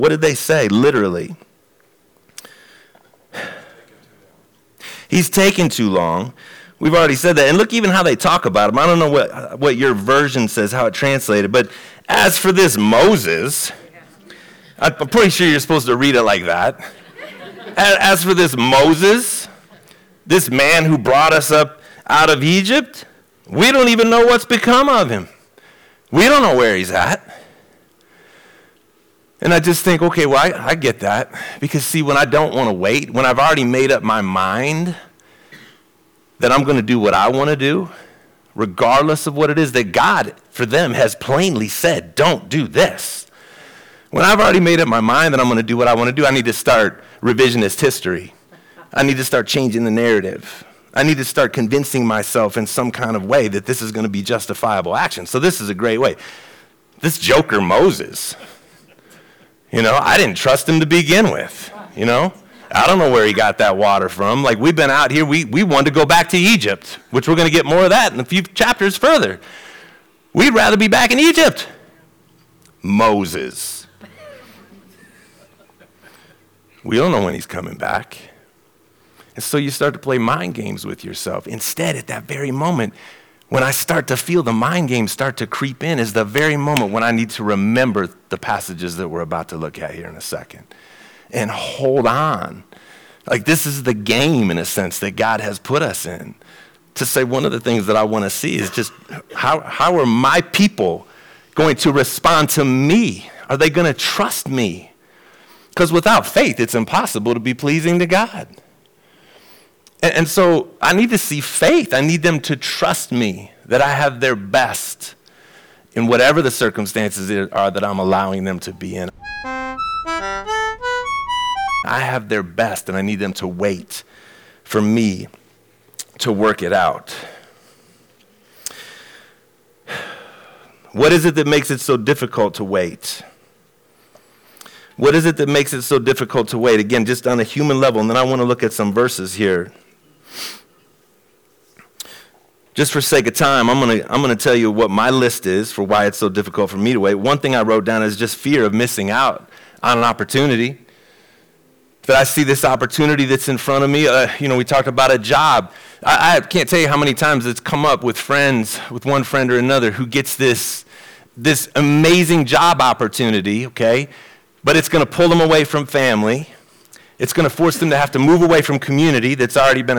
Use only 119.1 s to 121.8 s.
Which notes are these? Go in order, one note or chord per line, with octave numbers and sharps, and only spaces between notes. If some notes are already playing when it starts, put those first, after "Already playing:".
G#5
C4
E6
E4
G3
A4
B4
C#6
B5
G5
C#6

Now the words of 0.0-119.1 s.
What did they say, literally? He's taking too long. We've already said that. And look even how they talk about him. I don't know what, what your version says, how it translated, but as for this Moses, I'm pretty sure you're supposed to read it like that. As for this Moses, this man who brought us up out of Egypt, we don't even know what's become of him. We don't know where he's at. And I just think, okay, well, I, I get that. Because, see, when I don't want to wait, when I've already made up my mind that I'm going to do what I want to do, regardless of what it is that God, for them, has plainly said, don't do this. When I've already made up my mind that I'm going to do what I want to do, I need to start revisionist history. I need to start changing the narrative. I need to start convincing myself in some kind of way that this is going to be justifiable action. So this is a great way. This joker Moses, you know, I didn't trust him to begin with, you know? I don't know where he got that water from. Like, we've been out here, we, we wanted to go back to Egypt, which we're going to get more of that in a few chapters further. We'd rather be back in Egypt. Moses. We don't know when he's coming back. And so you start to play mind games with yourself. Instead, at that very moment, when I start to feel the mind games start to creep in, is the very moment when I need to remember the passages that we're about to look at here in a second and hold on. Like, this is the game, in a sense, that God has put us in. To say one of the things that I want to see is just how, how are my people going to respond to me? Are they going to trust me? Because without faith, it's impossible to be pleasing to God. And, and so I need to see faith. I need them to trust me that I have their best in whatever the circumstances are that I'm allowing them to be in.